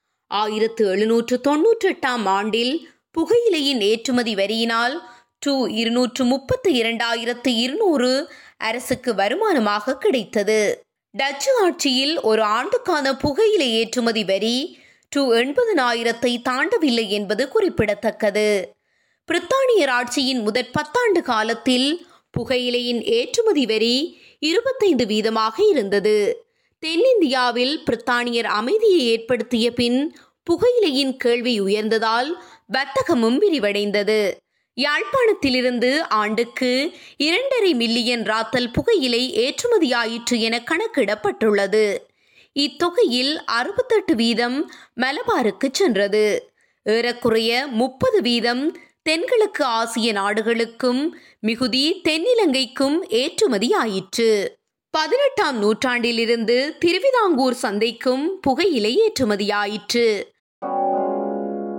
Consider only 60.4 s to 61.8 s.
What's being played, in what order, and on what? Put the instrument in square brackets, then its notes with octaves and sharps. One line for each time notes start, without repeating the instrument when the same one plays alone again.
[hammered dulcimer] G3 B3 C#4 F#4
G#3 F4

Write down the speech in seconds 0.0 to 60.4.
ஆயிரத்து எழுநூற்று தொன்னூற்றி எட்டாம் ஆண்டில் புகையிலையின் ஏற்றுமதி வரியினால் டு இருநூற்று முப்பத்தி இரண்டாயிரத்து இருநூறு அரசுக்கு வருமானமாக கிடைத்தது. டச்சு ஆட்சியில் ஒரு ஆண்டுக்கான புகையிலை ஏற்றுமதி வரி டு எண்பதனாயிரத்தை தாண்டவில்லை என்பது குறிப்பிடத்தக்கது. பிரித்தானியர் ஆட்சியின் முதற் பத்தாண்டு காலத்தில் புகையிலையின் ஏற்றுமதி வரி இருபத்தைந்து வீதமாக இருந்தது. தென்னிந்தியாவில் பிரித்தானியர் அமைதியை ஏற்படுத்திய பின் புகையிலையின் கேள்வி உயர்ந்ததால் வர்த்தகமும் விரிவடைந்தது. யாழ்ப்பாணத்திலிருந்து ஆண்டுக்கு இரண்டரை மில்லியன் ராத்தல் புகையிலை ஏற்றுமதியாயிற்று என கணக்கிடப்பட்டுள்ளது. இத்தொகையில் அறுபத்தெட்டு வீதம் மலபாருக்கு சென்றது. ஏறக்குறைய முப்பது வீதம் தென்கிழக்கு ஆசிய நாடுகளுக்கும் மிகுதி தென்னிலங்கைக்கும் ஏற்றுமதி ஆயிற்று பதினெட்டாம் நூற்றாண்டிலிருந்து திருவிதாங்கூர் சந்தைக்கும் புகையிலை ஏற்றுமதியாயிற்று.